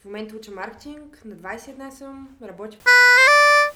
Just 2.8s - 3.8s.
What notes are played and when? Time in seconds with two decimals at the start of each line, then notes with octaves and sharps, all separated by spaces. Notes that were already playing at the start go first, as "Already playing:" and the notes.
2.86 B4
3.18 C5
3.27 D5